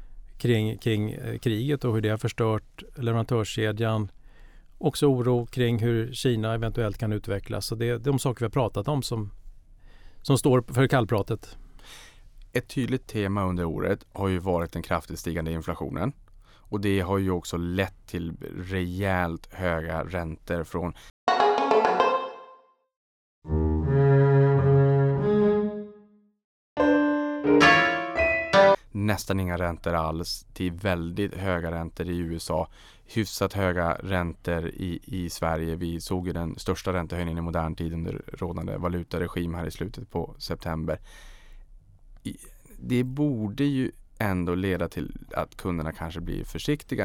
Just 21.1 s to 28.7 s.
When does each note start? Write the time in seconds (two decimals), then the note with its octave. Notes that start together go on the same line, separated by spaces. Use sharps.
21.28 F#4
21.40 G#4
21.58 C#4
21.71 A3
21.85 F#3
22.00 C5
23.46 D#2
23.85 C#3
24.60 C#3
25.20 G#3
26.77 D4 C5
27.44 D3 G#3 A#4
27.61 E4 F4 C#5 D6 A#6
28.16 E5 B6 D#7
28.53 G3 B3